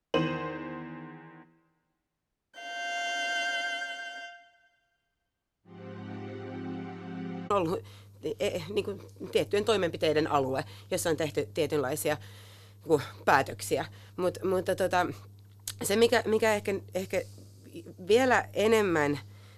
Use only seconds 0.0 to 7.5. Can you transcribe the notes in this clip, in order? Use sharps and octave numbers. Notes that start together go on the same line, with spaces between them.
E2 D#3 C5 D#7 F#7
F5 G6
G#2 F3 C4 G4 F#5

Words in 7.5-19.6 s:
ollut e, e, niin kuin tiettyjen toimenpiteiden alue, jossa on tehty tietynlaisia niin päätöksiä. Mut, mutta tota, se, mikä, mikä ehkä, ehkä vielä enemmän–